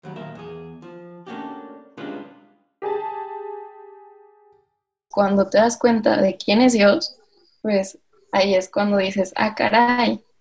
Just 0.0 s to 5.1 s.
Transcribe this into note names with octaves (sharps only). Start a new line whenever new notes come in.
D#2 F#3 G3
D#2 A#2 A#4 E5 F5
E2 G#4
F3
A3 A#3 C#4 D4 F#4 G4
G3 G#3 C#4 D4 F4 B4
G4 G#4 G#5 A5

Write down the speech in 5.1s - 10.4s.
cuando te das cuenta de quién es Dios, pues ahí es cuando dices, ah, caray,